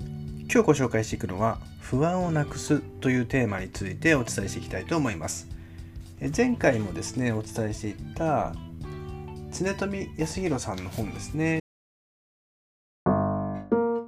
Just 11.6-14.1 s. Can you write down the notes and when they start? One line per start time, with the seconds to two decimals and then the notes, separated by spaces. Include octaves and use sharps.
13.06 G1
13.72 A#3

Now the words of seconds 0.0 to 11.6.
今日ご紹介していくのは不安をなくすというテーマについてお伝えしていきたいと思います。前回もですねお伝えしていった常富康弘さんの本ですね。